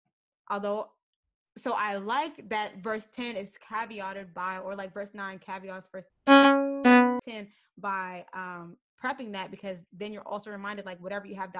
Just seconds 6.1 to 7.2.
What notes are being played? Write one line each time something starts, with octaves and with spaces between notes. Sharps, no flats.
C#4
B3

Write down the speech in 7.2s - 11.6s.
10 by um, prepping that because then you're also reminded like whatever you have the